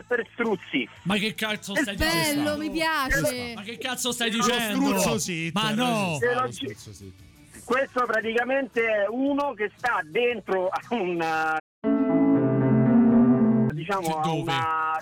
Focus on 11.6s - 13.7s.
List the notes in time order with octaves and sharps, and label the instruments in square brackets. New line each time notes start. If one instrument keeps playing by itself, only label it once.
[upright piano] A3 [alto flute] C#4
[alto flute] C4
[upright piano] E3 [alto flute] C#4
[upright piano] C3
[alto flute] G#3
[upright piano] C3
[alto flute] A3
[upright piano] C3 [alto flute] A#3
[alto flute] A#3
[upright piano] C3
[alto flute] B3
[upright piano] C3 [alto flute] A3